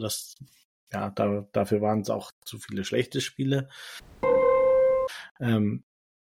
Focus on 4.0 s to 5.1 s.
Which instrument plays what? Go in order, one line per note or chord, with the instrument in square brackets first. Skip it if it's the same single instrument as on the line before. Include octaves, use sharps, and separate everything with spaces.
[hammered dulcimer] C5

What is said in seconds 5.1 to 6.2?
Ähm,